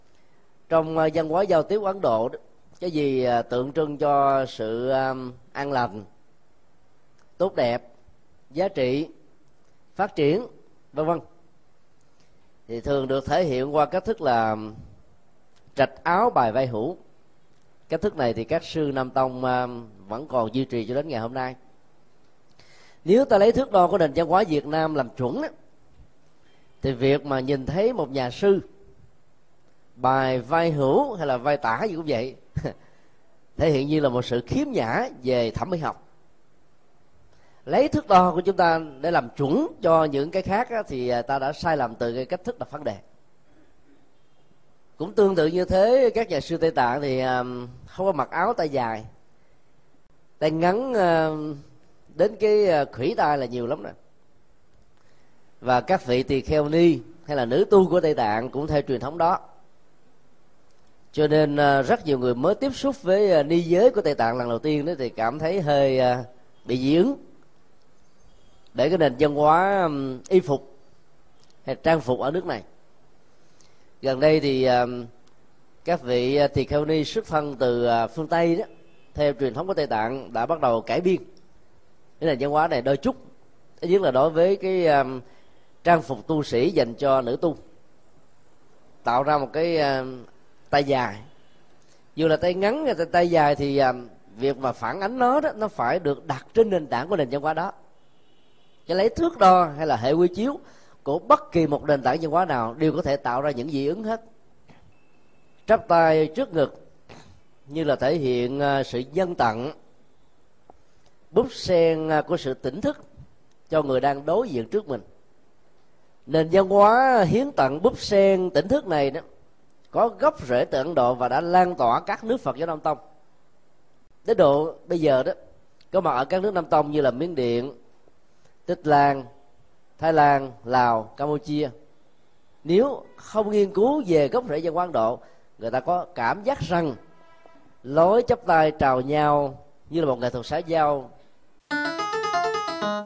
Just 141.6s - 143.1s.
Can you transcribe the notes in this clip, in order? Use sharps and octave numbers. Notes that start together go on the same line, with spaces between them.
D4
E4
G#4
A4
G#4
F4
A4
G#4
E4
G#3